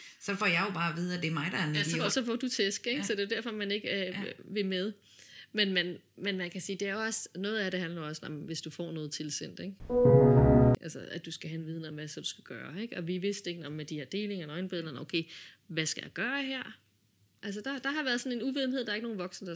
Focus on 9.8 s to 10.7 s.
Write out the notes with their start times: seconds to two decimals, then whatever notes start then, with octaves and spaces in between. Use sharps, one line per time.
9.90 B3
10.05 C#3
10.21 B2
10.37 C#2
10.53 B2